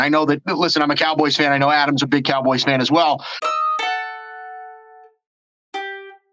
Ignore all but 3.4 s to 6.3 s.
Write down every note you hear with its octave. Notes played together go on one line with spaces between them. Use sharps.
D#5 E6
A4 F#5
G4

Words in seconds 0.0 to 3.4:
I know that, listen, I'm a Cowboys fan. I know Adam's a big Cowboys fan as well.